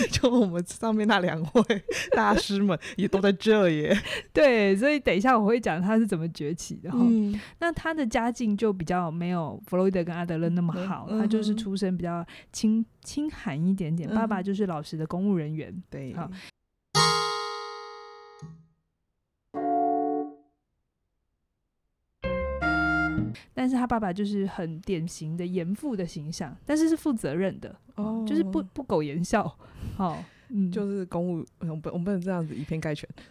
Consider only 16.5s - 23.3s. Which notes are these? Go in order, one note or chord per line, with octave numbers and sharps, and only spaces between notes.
G#4 A#4 C6 C#6
D3 F#4 F5
B1 F#3 C5
C#2
E3 D#4 F5
A#2 G#3 A#3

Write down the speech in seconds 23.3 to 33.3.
但是他爸爸就是很典型的严父的形象，但是是负责任的哦，就是不不苟言笑，好。嗯，就是公务，我们我们不能这样子以偏概全。